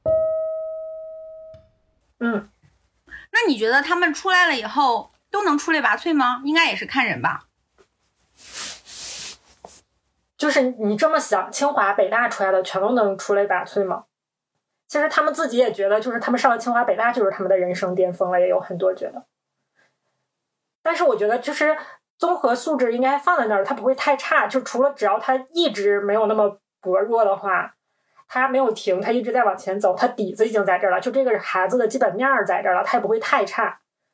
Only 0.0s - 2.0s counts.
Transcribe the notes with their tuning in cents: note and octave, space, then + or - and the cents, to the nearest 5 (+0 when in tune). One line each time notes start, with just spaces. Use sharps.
D#5 +40